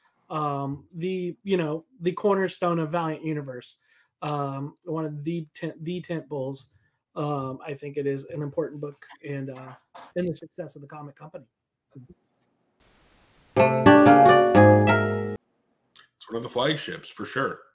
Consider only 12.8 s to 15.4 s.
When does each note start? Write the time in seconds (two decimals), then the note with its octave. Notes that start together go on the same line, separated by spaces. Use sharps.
13.56 C3 A3
13.86 D4 G4 C#5
14.06 C#3 A#3
14.25 F#4 D5
14.55 G#2 G#4
14.87 A#4 E5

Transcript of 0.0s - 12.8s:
um, the you know the cornerstone of Valiant Universe, um, one of the tent, the tent bulls. Um, I think it is an important book and uh, in the success of the comic company. So,